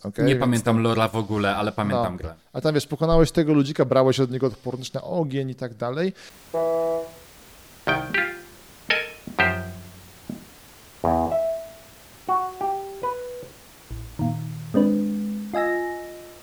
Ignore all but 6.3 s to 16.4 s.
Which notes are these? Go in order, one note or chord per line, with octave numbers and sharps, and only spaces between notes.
E3
C2 D#3 G5
F4 G4
A4 A#4 D#5 G#5
F#2 F3 G4 C5
E2
E5
F#4
G4
B4
A1
A#2 D#3
G#3 C4 D4 B4
F4 D#5 G#5 E6 A#6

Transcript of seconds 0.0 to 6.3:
Okay? Nie pamiętam Lora w ogóle, ale pamiętam No. grę. A tam wiesz, pokonałeś tego ludzika, brałeś od niego odporność na ogień i tak dalej.